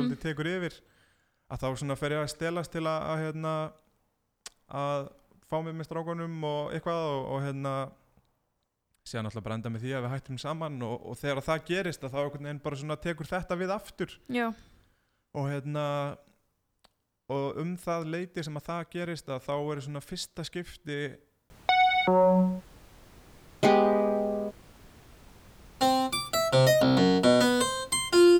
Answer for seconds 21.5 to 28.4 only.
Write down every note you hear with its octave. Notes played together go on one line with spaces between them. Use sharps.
F#5
F#3
G#3 B3 G4
C4
D6
E5
C3
D#5
C2
F#2
B2
B3
C5
C6
F4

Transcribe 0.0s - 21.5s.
svolítið tekur yfir. Að þá svona fer ég að stelast til að, að hérna að fá mig með strákunum og eitthvað og, og hérna síðan alltaf bara enda með því að við hættum saman og, og þegar það gerist að þá einhvern veginn bara svona tekur þetta við aftur. Já, og hérna og um það leiti sem að það gerist að þá er svona fyrsta skipti